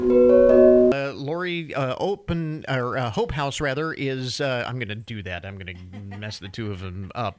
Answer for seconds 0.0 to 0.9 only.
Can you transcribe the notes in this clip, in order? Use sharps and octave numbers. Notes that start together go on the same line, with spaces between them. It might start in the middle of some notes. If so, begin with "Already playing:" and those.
Already playing: B3 F#4
B4
C#5
B3 F#4 D#5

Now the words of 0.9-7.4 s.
Lori Open or Hope House rather is. I'm going to do that. I'm going to mess the two of them up.